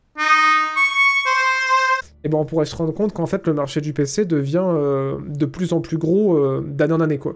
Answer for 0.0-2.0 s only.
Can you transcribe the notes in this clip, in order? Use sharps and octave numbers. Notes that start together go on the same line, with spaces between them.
D#4
C#6
C5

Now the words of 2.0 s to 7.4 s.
eh ben on pourrait se rendre compte qu'en fait le marché du PC devient euh, de plus en plus gros euh, d'année en année quoi.